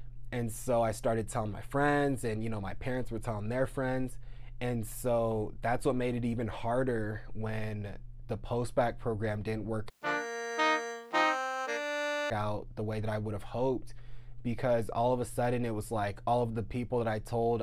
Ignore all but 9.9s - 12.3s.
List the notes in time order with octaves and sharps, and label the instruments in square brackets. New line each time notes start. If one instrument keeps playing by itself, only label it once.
[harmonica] D3 F3 A#3 [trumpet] D4
[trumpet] D#4
[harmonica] F3 C4 [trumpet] D#4
[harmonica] A#3 D4